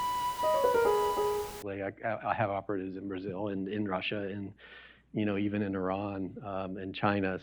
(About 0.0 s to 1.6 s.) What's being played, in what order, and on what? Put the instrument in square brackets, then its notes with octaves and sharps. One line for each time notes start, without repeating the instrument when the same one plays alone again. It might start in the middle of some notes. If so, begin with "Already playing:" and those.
Already playing: [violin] B5
[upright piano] D#5 [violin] B5
[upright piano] C#5
B4
A#4
[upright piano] G#4 [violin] B5
[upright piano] G#4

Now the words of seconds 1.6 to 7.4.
They have operatives in Brazil and in Russia and you know even in Iran um, and China.